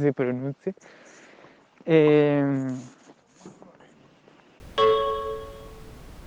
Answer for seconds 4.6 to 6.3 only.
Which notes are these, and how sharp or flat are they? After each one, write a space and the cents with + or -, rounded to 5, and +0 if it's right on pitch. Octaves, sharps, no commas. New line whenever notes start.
A4 +0 C#5 +0 C#6 -5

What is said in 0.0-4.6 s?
se pronuncia. Eh,